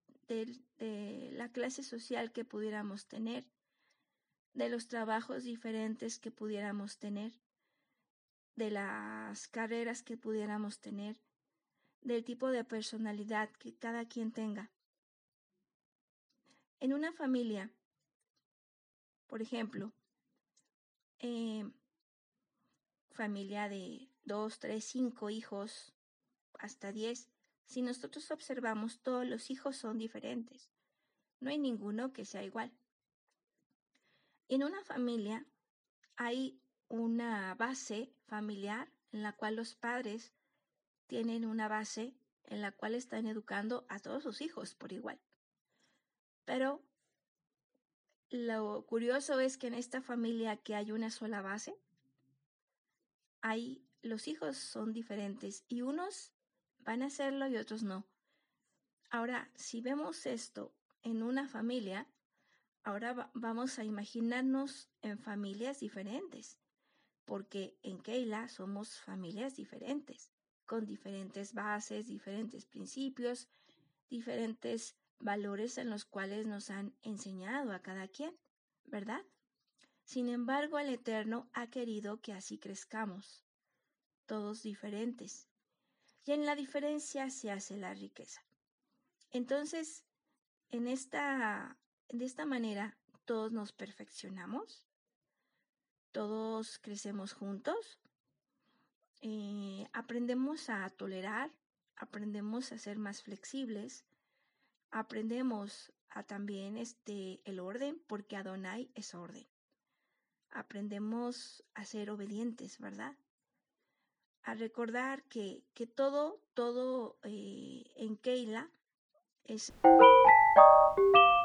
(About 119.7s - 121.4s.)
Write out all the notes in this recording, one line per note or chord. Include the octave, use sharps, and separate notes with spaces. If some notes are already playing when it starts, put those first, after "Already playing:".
E4 C5 F#5 G5
A#4 C5 B5 D7 G7
G#5 A5 B6
D5 D#5 G5 A#5 C#6 D#6
G4
F5 D6 E7 G7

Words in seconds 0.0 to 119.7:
de, de la clase social que pudiéramos tener, de los trabajos diferentes que pudiéramos tener, de las carreras que pudiéramos tener, del tipo de personalidad que cada quien tenga. En una familia, por ejemplo, eh, familia de dos, tres, cinco hijos, hasta diez, si nosotros observamos, todos los hijos son diferentes. No hay ninguno que sea igual. En una familia hay una base familiar en la cual los padres tienen una base en la cual están educando a todos sus hijos por igual. Pero lo curioso es que en esta familia que hay una sola base, hay los hijos son diferentes y unos van a hacerlo y otros no. Ahora, si vemos esto en una familia, ahora vamos a imaginarnos en familias diferentes, porque en Keila somos familias diferentes, con diferentes bases, diferentes principios, diferentes valores en los cuales nos han enseñado a cada quien, ¿verdad? Sin embargo, el Eterno ha querido que así crezcamos, todos diferentes, y en la diferencia se hace la riqueza. Entonces, en esta, de esta manera, todos nos perfeccionamos, todos crecemos juntos, eh, aprendemos a tolerar, aprendemos a ser más flexibles, aprendemos a también este, el orden, porque Adonai es orden. Aprendemos a ser obedientes, ¿verdad? A recordar que, que todo, todo eh, en Keila es